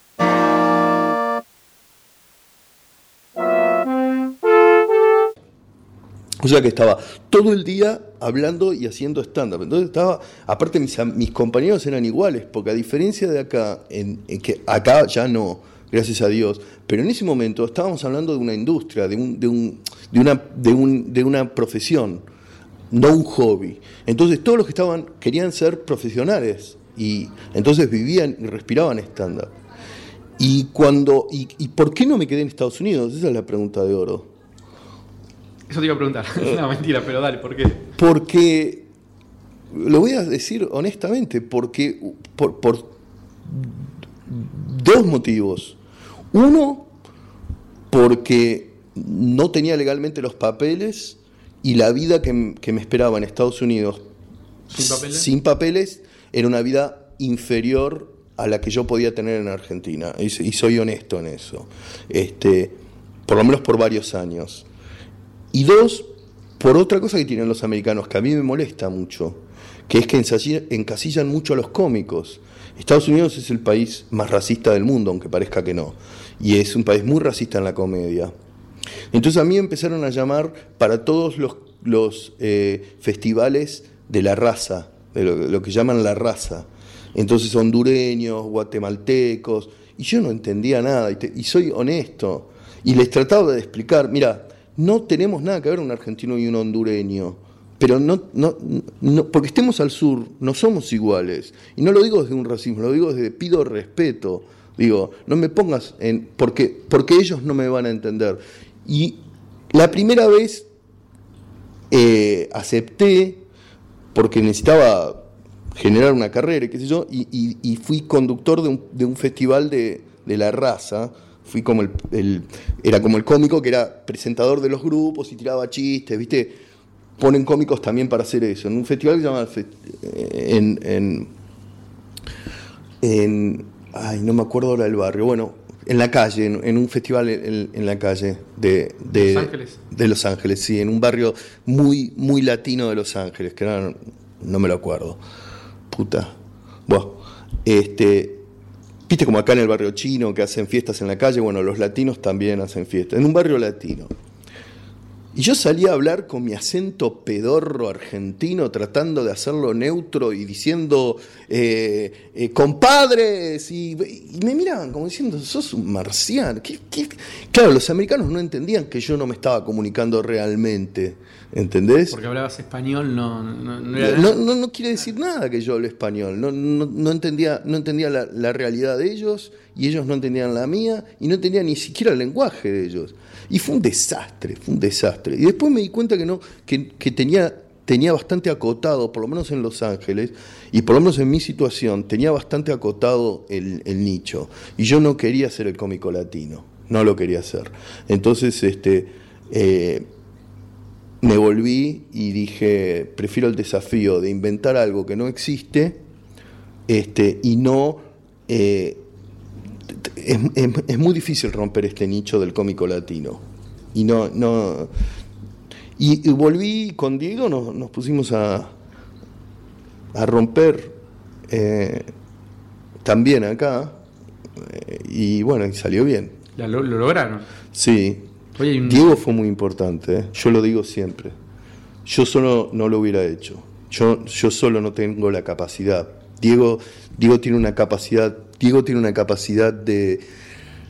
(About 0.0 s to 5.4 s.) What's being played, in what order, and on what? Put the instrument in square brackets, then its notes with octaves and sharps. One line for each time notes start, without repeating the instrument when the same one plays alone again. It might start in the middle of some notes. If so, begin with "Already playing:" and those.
[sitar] G#2 F3 D#4 [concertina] A#3 D5
[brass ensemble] F#3 A#3 B3 F4 E5
C4
F4 A4
G4 A4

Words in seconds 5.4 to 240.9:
O sea que estaba todo el día hablando y haciendo stand-up. Entonces estaba, aparte mis, mis compañeros eran iguales, porque a diferencia de acá, en que acá ya no, gracias a Dios, pero en ese momento estábamos hablando de una industria, de, un, de, un, de, una, de, un, de una profesión, no un hobby. Entonces todos los que estaban querían ser profesionales y entonces vivían y respiraban stand-up. Y cuando, y, ¿Y por qué no me quedé en Estados Unidos? Esa es la pregunta de oro. Eso te iba a preguntar. no, mentira, pero dale, ¿por qué? Porque, lo voy a decir honestamente, porque por, por dos motivos. Uno, porque no tenía legalmente los papeles y la vida que me esperaba en Estados Unidos ¿Sin papeles? sin papeles era una vida inferior a la que yo podía tener en Argentina. Y, soy honesto en eso. Este, por lo menos por varios años. Y dos, por otra cosa que tienen los americanos, que a mí me molesta mucho, que es que encasillan mucho a los cómicos. Estados Unidos es el país más racista del mundo, aunque parezca que no. Y es un país muy racista en la comedia. Entonces a mí empezaron a llamar para todos los, eh, festivales de la raza, de lo que llaman la raza. Entonces hondureños, guatemaltecos, y yo no entendía nada, y, soy honesto. Y les trataba de explicar, mira, no tenemos nada que ver un argentino y un hondureño, pero no, no, no, porque estemos al sur, no somos iguales. Y no lo digo desde un racismo, lo digo desde pido respeto. Digo, no me pongas en. Porque, porque ellos no me van a entender. Y la primera vez eh, acepté, porque necesitaba generar una carrera, qué sé yo, y, y- y fui conductor de un, de un festival de, de la raza, fui como el, el- era como el cómico que era presentador de los grupos y tiraba chistes, ¿viste? Ponen cómicos también para hacer eso. En un festival que se llama eh, en, en, en- ay, no me acuerdo ahora del barrio, bueno, en la calle, en, en un festival en, en la calle de, de Los Ángeles. de Los Ángeles, sí, en un barrio muy, muy latino de Los Ángeles, que era, no me lo acuerdo. Puta. Bueno, este, viste como acá en el barrio chino que hacen fiestas en la calle, bueno, los latinos también hacen fiestas, en un barrio latino. Y yo salí a hablar con mi acento pedorro argentino, tratando de hacerlo neutro y diciendo, eh, eh, compadres, y, y me miraban como diciendo, sos un marciano. ¿Qué- qué? Claro, los americanos no entendían que yo no me estaba comunicando realmente, ¿entendés? Porque hablabas español, no, no, no era No, no, no quiere decir nada que yo hable español. No, no, no entendía, no entendía la, la realidad de ellos y ellos no entendían la mía y no entendía ni siquiera el lenguaje de ellos. Y fue un desastre, fue un desastre. Y después me di cuenta que no, que, que tenía, tenía bastante acotado, por lo menos en Los Ángeles, y por lo menos en mi situación, tenía bastante acotado el, nicho. Y yo no quería ser el cómico latino, no lo quería hacer. Entonces, este. eh, me volví y dije, prefiero el desafío de inventar algo que no existe este, y no... eh, es- es muy difícil romper este nicho del cómico latino. Y no... no y, y volví con Diego, nos, nos pusimos a, a romper eh, también acá. eh, y bueno, y salió bien. La- lo, lo lograron. Sí, Oye, un- Diego fue muy importante, ¿eh? yo lo digo siempre. Yo solo no lo hubiera hecho. Yo, yo solo no tengo la capacidad. Diego, Diego tiene una capacidad, Diego tiene una capacidad de,